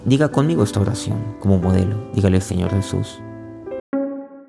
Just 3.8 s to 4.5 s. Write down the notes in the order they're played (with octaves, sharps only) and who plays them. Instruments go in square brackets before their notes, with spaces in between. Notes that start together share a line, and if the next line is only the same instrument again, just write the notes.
[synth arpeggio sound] C#4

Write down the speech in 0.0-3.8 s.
Diga conmigo esta oración como modelo. Dígale, Señor Jesús,